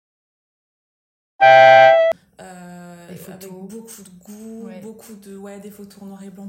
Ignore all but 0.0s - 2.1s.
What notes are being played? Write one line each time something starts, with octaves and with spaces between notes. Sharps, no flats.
E5 G5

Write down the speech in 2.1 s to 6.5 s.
euh, avec beaucoup de goût, Ouais. beaucoup de ouais des photos noir et blanc Mmh.